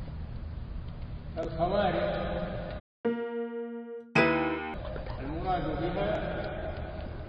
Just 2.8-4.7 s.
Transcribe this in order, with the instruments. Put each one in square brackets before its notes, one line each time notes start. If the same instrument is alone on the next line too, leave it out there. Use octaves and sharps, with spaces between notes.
[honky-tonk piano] A#3
[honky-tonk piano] D#2 D#7 [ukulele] D#4 E4 B4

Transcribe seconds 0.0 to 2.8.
الخوارق